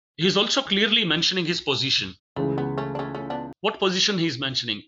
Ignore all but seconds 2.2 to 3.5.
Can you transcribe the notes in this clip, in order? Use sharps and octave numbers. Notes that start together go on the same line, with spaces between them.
C#2 C#3 E3 A3
B3
A3 C#4
D4
A3 C#4
A3 C#4
B3 D4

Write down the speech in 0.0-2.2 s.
He's also clearly mentioning his position.